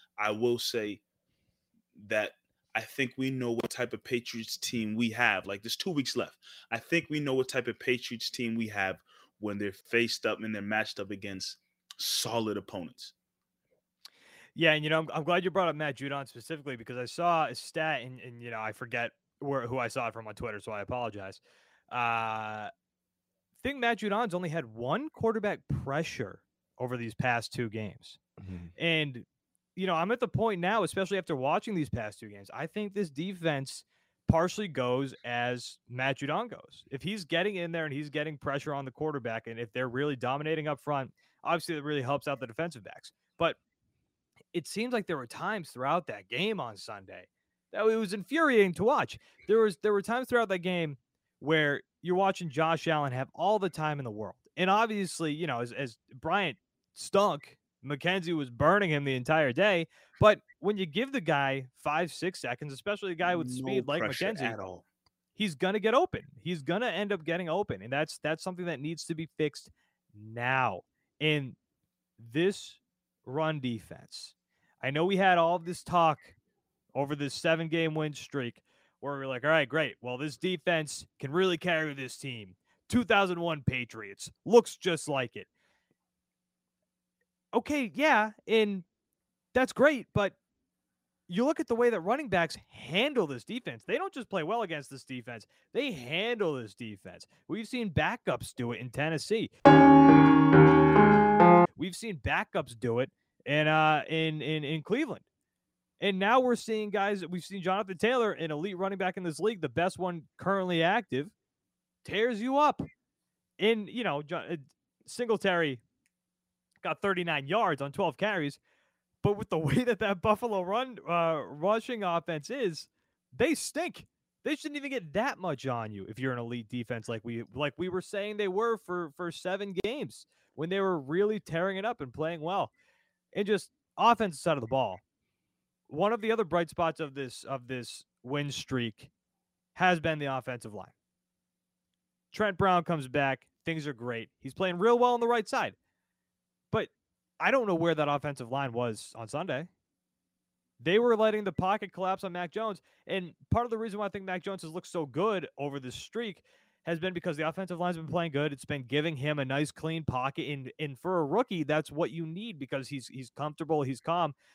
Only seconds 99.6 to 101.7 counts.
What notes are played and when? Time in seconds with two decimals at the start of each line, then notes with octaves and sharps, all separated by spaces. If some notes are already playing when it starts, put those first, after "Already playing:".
99.65 D#2 C#4
100.09 D#3
100.53 D#2
100.96 G#3
101.40 F3